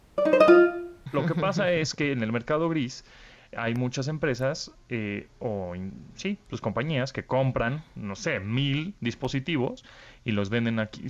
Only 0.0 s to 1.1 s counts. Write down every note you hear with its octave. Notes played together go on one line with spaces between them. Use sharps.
D5
D#4
C5
D#5
F4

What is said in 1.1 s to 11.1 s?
Lo que pasa es que en el mercado gris hay muchas empresas eh, o sí, pues compañías que compran, no sé, mil dispositivos y los venden aquí.